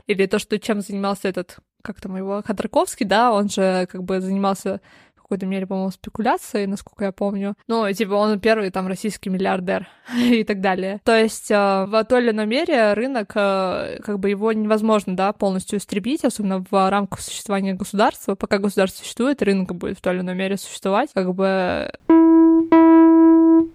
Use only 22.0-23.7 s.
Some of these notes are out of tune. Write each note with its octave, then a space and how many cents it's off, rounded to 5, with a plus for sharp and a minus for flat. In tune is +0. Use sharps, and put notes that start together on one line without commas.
E4 -15
E4 -15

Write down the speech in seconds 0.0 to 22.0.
Или то, что чем занимался этот как там его, Ходорковский, да, он же как бы занимался какой-то мере, по-моему, спекуляцией, насколько я помню. Ну, типа, он первый там российский миллиардер и так далее. То есть э, в той или иной мере рынок, э, как бы его невозможно, да, полностью истребить, особенно в рамках существования государства. Пока государство существует, рынок будет в той или иной мере существовать. Как бы